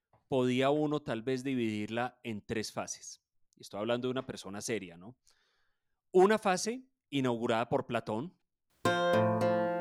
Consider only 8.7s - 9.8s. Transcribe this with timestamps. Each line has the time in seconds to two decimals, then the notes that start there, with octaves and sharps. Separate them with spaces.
8.85 F3 C5
9.13 A2
9.41 F3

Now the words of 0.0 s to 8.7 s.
podía uno tal vez dividirla en tres fases. Y estoy hablando de una persona seria, ¿no? Una fase inaugurada por Platón,